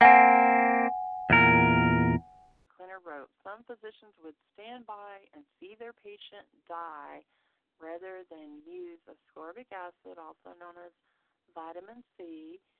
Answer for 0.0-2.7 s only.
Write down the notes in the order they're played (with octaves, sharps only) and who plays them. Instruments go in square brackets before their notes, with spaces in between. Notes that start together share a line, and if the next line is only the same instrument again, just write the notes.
[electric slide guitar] A#3 C4 [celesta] F#5 G#5
[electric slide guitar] E2 A#2 A#4